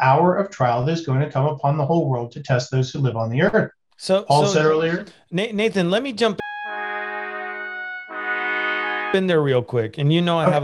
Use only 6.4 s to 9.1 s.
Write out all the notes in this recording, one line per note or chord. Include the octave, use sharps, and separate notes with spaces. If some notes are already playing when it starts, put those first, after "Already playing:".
Already playing: G#5
G#3 D#4 F#4
F#5
G#3 B3 D#4 F#4 F#5
G#5